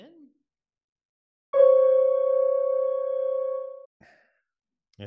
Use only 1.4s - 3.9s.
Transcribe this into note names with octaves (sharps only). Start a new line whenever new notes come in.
C5 C#5 C#6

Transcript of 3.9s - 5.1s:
Yeah,